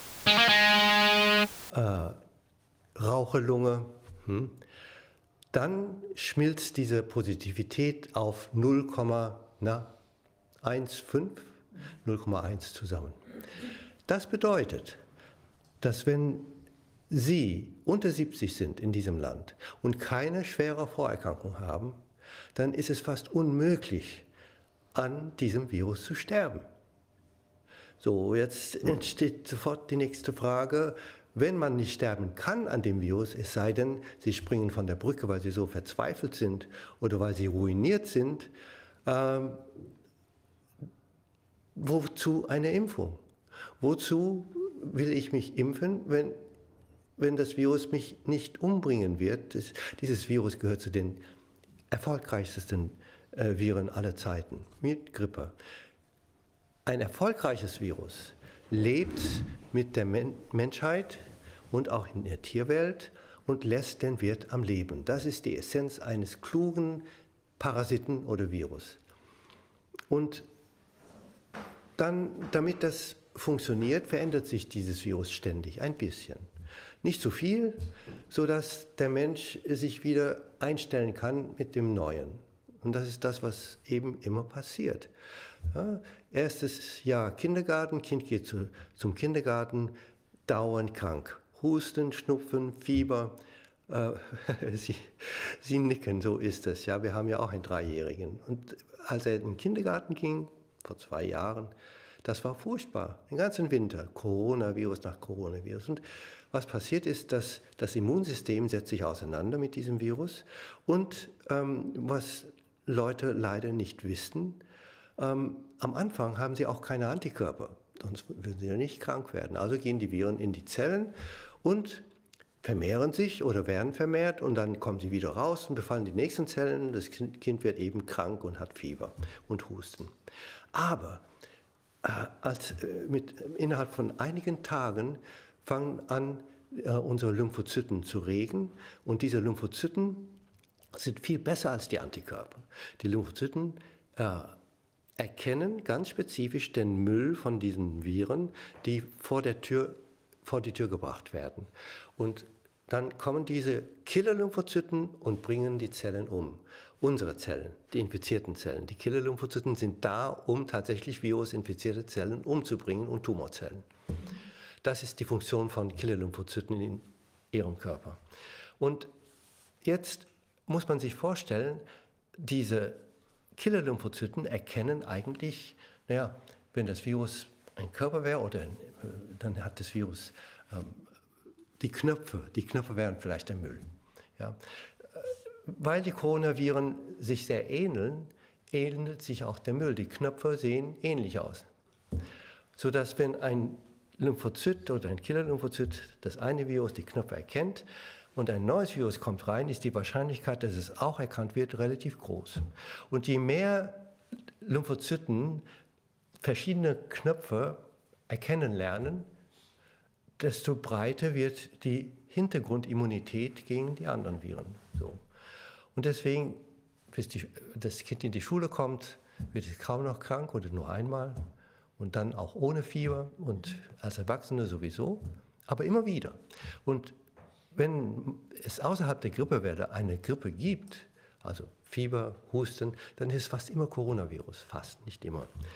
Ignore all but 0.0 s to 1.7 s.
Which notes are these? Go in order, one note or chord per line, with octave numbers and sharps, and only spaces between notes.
G#3
A#3
G#3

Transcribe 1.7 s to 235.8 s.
äh, Raucherlunge, hm, dann schmilzt diese Positivität auf 0,15, 0,1 zusammen. Das bedeutet, dass wenn Sie unter 70 sind in diesem Land und keine schwere Vorerkrankung haben, dann ist es fast unmöglich, an diesem Virus zu sterben. So, jetzt entsteht sofort die nächste Frage, wenn man nicht sterben kann an dem Virus, es sei denn, Sie springen von der Brücke, weil Sie so verzweifelt sind oder weil Sie ruiniert sind, ähm, wozu eine Impfung? Wozu will ich mich impfen, wenn wenn das Virus mich nicht umbringen wird. Das, dieses Virus gehört zu den erfolgreichsten äh, Viren aller Zeiten, mit Grippe. Ein erfolgreiches Virus lebt mit der Men Menschheit und auch in der Tierwelt und lässt den Wirt am Leben. Das ist die Essenz eines klugen Parasiten oder Virus. Und dann, damit das funktioniert, verändert sich dieses Virus ständig ein bisschen. Nicht zu viel, so dass der Mensch sich wieder einstellen kann mit dem Neuen. Und das ist das, was eben immer passiert. Ja, erstes Jahr Kindergarten, Kind geht zu, zum Kindergarten, dauernd krank. Husten, Schnupfen, Fieber. Äh, Sie, Sie nicken, so ist es. Ja, wir haben ja auch einen Dreijährigen. Und als er in den Kindergarten ging, vor zwei Jahren, das war furchtbar. Den ganzen Winter. Coronavirus nach Coronavirus. Und was passiert ist, dass das Immunsystem setzt sich auseinander mit diesem Virus. Und ähm, was Leute leider nicht wissen, ähm, am Anfang haben sie auch keine Antikörper. Sonst würden sie ja nicht krank werden. Also gehen die Viren in die Zellen und vermehren sich oder werden vermehrt und dann kommen sie wieder raus und befallen die nächsten Zellen. Das Kind wird eben krank und hat Fieber und Husten. Aber äh, als, äh, mit, innerhalb von einigen Tagen fangen an, äh, unsere Lymphozyten zu regen. Und diese Lymphozyten sind viel besser als die Antikörper. Die Lymphozyten äh, erkennen ganz spezifisch den Müll von diesen Viren, die vor der Tür vor die Tür gebracht werden. Und dann kommen diese Killer-Lymphozyten und bringen die Zellen um. Unsere Zellen, die infizierten Zellen. Die Killer-Lymphozyten sind da, um tatsächlich virusinfizierte Zellen umzubringen und Tumorzellen. Das ist die Funktion von Killer-Lymphozyten in ihrem Körper. Und jetzt muss man sich vorstellen, diese Killer-Lymphozyten erkennen eigentlich, naja, wenn das Virus ein Körper wäre, oder äh, dann hat das Virus ähm, die Knöpfe, die Knöpfe wären vielleicht der Müll. Ja. Weil die Coronaviren sich sehr ähneln, ähnelt sich auch der Müll. Die Knöpfe sehen ähnlich aus. Sodass wenn ein Lymphozyt oder ein Killer-Lymphozyt das eine Virus, die Knöpfe erkennt, und ein neues Virus kommt rein, ist die Wahrscheinlichkeit, dass es auch erkannt wird, relativ groß. Und je mehr Lymphozyten verschiedene Knöpfe erkennen lernen, desto breiter wird die Hintergrundimmunität gegen die anderen Viren. So. Und deswegen, bis die, das Kind in die Schule kommt, wird es kaum noch krank oder nur einmal und dann auch ohne Fieber und als Erwachsene sowieso, aber immer wieder. Und wenn es außerhalb der Grippewelle eine Grippe gibt, also Fieber, Husten, dann ist es fast immer Coronavirus, fast, nicht immer.